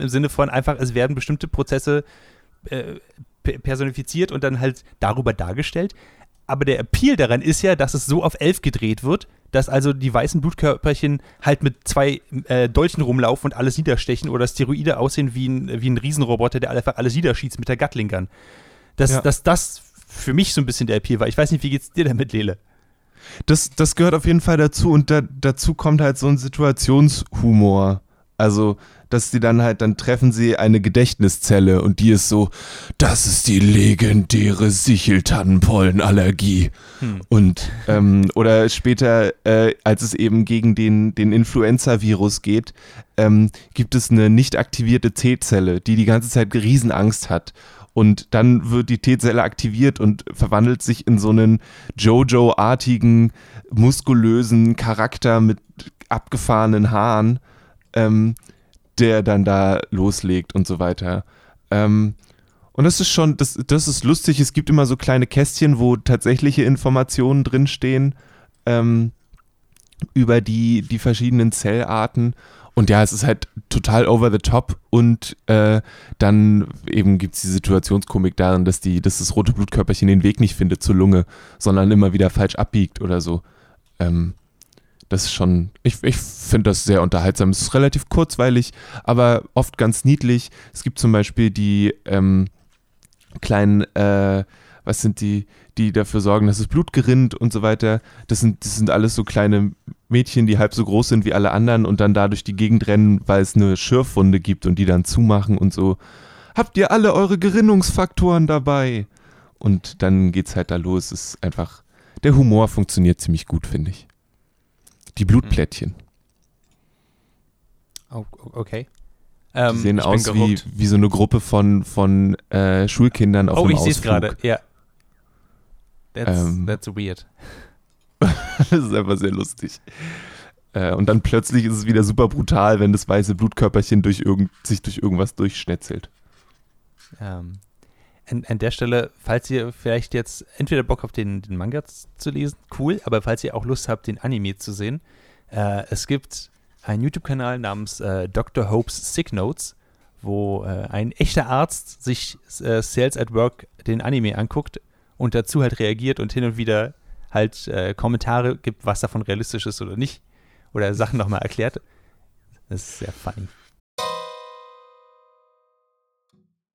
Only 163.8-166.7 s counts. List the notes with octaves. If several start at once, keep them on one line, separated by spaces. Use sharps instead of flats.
B4 C5 D#5 F#5 A5 B5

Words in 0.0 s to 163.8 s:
im Sinne von einfach, es werden bestimmte Prozesse äh, pe- personifiziert und dann halt darüber dargestellt. Aber der Appeal daran ist ja, dass es so auf elf gedreht wird, dass also die weißen Blutkörperchen halt mit zwei äh, Dolchen rumlaufen und alles niederstechen oder Steroide aussehen wie ein, wie ein Riesenroboter, der einfach alles niederschießt mit der Gatling Gun. Dass, Ja. dass das für mich so ein bisschen der Appeal war. Ich weiß nicht, wie geht's dir damit, Lele? Das, das gehört auf jeden Fall dazu und da, dazu kommt halt so ein Situationshumor. Also, dass sie dann halt, dann treffen sie eine Gedächtniszelle und die ist so, das ist die legendäre Sicheltannenpollenallergie. Hm. Und, ähm, oder später, äh, als es eben gegen den, den Influenza-Virus geht, ähm, gibt es eine nicht aktivierte T-Zelle, die die ganze Zeit Riesenangst hat. Und dann wird die T-Zelle aktiviert und verwandelt sich in so einen Jojo-artigen, muskulösen Charakter mit abgefahrenen Haaren, ähm, der dann da loslegt und so weiter. Ähm, und das ist schon, das, das ist lustig. Es gibt immer so kleine Kästchen, wo tatsächliche Informationen drinstehen ähm, über die, die verschiedenen Zellarten. Und ja, es ist halt total over the top und äh, dann eben gibt es die Situationskomik darin, dass, die, dass das rote Blutkörperchen den Weg nicht findet zur Lunge, sondern immer wieder falsch abbiegt oder so. Ähm, das ist schon, ich, ich finde das sehr unterhaltsam. Es ist relativ kurzweilig, aber oft ganz niedlich. Es gibt zum Beispiel die ähm, kleinen, äh, was sind die, die dafür sorgen, dass das Blut gerinnt und so weiter. Das sind, das sind alles so kleine Mädchen, die halb so groß sind wie alle anderen und dann da durch die Gegend rennen, weil es eine Schürfwunde gibt und die dann zumachen und so. Habt ihr alle eure Gerinnungsfaktoren dabei? Und dann geht's halt da los. Es ist einfach, der Humor funktioniert ziemlich gut, finde ich. Die Blutplättchen. Oh, okay. Die Ähm, sehen ich aus wie, wie so eine Gruppe von, von äh, Schulkindern auf oh, einem ich sehe es Ausflug. gerade, ja. That's, Ähm, that's weird. das ist einfach sehr lustig. Äh, und dann plötzlich ist es wieder super brutal, wenn das weiße Blutkörperchen durch irgend, sich durch irgendwas durchschnetzelt. Ähm, an, an der Stelle, falls ihr vielleicht jetzt entweder Bock habt, den, den Manga zu lesen, cool, aber falls ihr auch Lust habt, den Anime zu sehen, äh, es gibt einen YouTube-Kanal namens äh, Dr. Hope's Sick Notes, wo äh, ein echter Arzt sich äh, Sales at Work den Anime anguckt und dazu halt reagiert und hin und wieder halt äh, Kommentare gibt, was davon realistisch ist oder nicht. Oder Sachen nochmal erklärt. Das ist sehr funny.